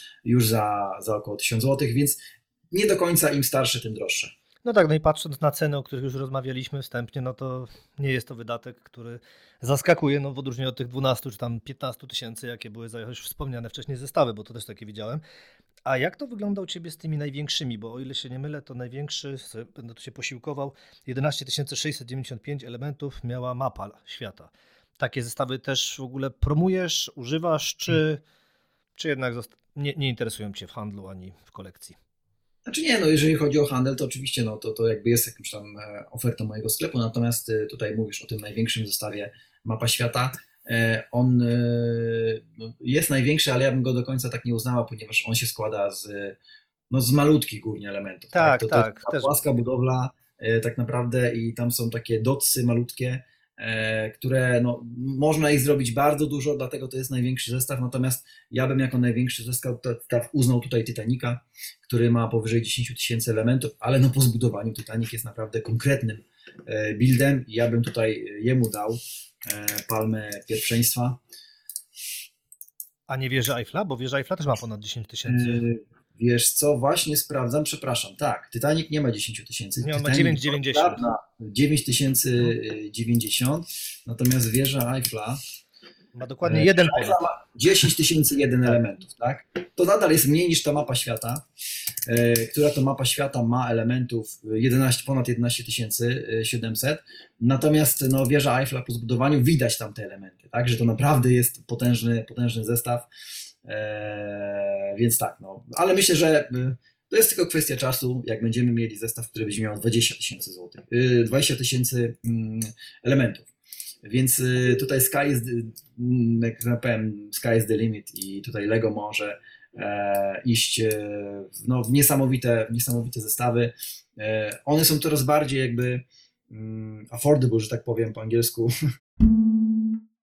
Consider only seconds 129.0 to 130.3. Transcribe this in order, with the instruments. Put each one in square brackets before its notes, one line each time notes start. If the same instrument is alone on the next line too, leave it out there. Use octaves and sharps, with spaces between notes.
[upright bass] A3 A#3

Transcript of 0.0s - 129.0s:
już za, za około 1000 zł, więc nie do końca im starsze, tym droższe. No tak, no i patrząc na ceny, o których już rozmawialiśmy wstępnie, no to nie jest to wydatek, który zaskakuje, no w odróżnieniu od tych 12 czy tam 15 tysięcy, jakie były za już wspomniane wcześniej zestawy, bo to też takie widziałem. A jak to wygląda u Ciebie z tymi największymi? Bo o ile się nie mylę, to największy, będę tu się posiłkował, 11 695 elementów miała mapa świata. Takie zestawy też w ogóle promujesz, używasz, czy, czy jednak nie, nie interesują Cię w handlu ani w kolekcji? Znaczy nie, no jeżeli chodzi o handel, to oczywiście no, to, to jakby jest jakąś tam e, ofertą mojego sklepu, natomiast e, tutaj mówisz o tym największym zestawie Mapa Świata. E, on no, jest największy, ale ja bym go do końca tak nie uznała, ponieważ on się składa z, no, z malutkich głównie elementów. Tak, tak. To, tak, to jest płaska budowla tak naprawdę i tam są takie dotsy malutkie, które no, można ich zrobić bardzo dużo, dlatego to jest największy zestaw, natomiast ja bym jako największy zestaw uznał tutaj Titanica, który ma powyżej 10 tysięcy elementów, ale no po zbudowaniu Titanic jest naprawdę konkretnym e, buildem i ja bym tutaj jemu dał e, palmę pierwszeństwa. A nie wieży Eiffla? Bo wieża Eiffla też ma ponad 10 tysięcy. Wiesz co, właśnie sprawdzam, przepraszam, tak, Titanic nie ma 10 tysięcy. Nie, on ma 990. 9090, natomiast wieża Eiffla ma dokładnie jeden ponad. 10 tysięcy jeden elementów, tak? To nadal jest mniej niż ta mapa świata, e, która to mapa świata ma elementów 11, ponad 11 700, natomiast no, wieża Eiffla po zbudowaniu widać tam te elementy, tak? Że to naprawdę jest potężny, potężny zestaw, e, więc tak, no. Ale myślę, że e, to jest tylko kwestia czasu, jak będziemy mieli zestaw, który będzie miał 20 tysięcy złotych, 20 tysięcy mm, elementów. Więc y, tutaj sky is, mm, jak powiem, sky is the limit i tutaj Lego może e, iść e, no, w niesamowite, niesamowite zestawy. E, one są coraz bardziej jakby affordable, że tak powiem po angielsku,